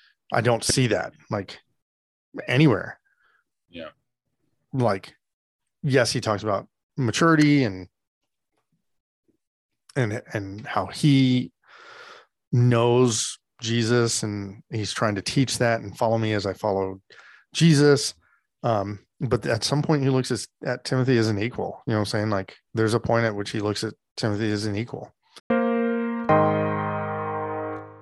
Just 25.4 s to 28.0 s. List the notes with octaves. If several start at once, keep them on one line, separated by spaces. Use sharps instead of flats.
A#3 A#4 C5
G#2 D#3 D#5 G5 C6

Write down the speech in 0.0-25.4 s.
I don't see that like anywhere. Yeah. Like yes he talks about maturity and and and how he knows Jesus and he's trying to teach that and follow me as I follow Jesus. Um, but at some point he looks at, at Timothy as an equal. You know what I'm saying? Like there's a point at which he looks at Timothy as an equal